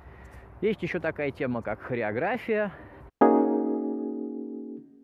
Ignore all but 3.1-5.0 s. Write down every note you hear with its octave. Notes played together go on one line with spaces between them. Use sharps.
A#3 C#4 D#4 F#4 G#4